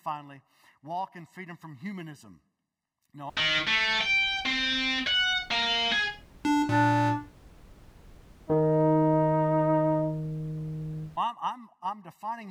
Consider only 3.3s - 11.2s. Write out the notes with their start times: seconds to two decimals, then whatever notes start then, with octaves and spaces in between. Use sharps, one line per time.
3.38 D#3
3.68 A3
4.01 G5
4.46 C4
5.07 F#5
5.51 A#3
5.92 G#4
6.45 D4
6.69 A#2 D4
8.50 D#3 D#4